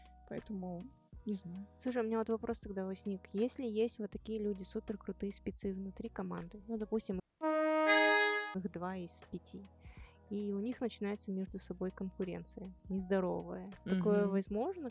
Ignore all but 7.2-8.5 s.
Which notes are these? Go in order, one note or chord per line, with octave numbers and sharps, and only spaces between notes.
D#4
G#4